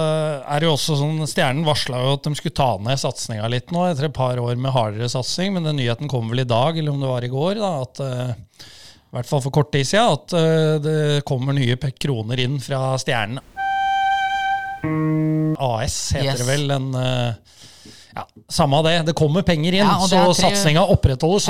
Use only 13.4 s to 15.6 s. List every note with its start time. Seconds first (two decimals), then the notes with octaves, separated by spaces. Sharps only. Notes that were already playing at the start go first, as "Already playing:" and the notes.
13.58 G5
14.84 D#3